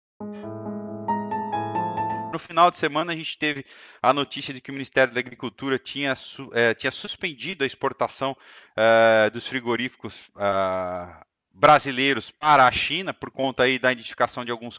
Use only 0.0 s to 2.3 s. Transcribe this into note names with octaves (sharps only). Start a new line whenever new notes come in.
G#3
A2
G#3
A2
G#3 A#5
G#3 A5
A2 G#5
F3 A5
A2 A5
A5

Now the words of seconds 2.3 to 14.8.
No final de semana, a gente teve a notícia de que o Ministério da Agricultura tinha, é, tinha suspendido a exportação é, dos frigoríficos é, brasileiros para a China, por conta aí da identificação de alguns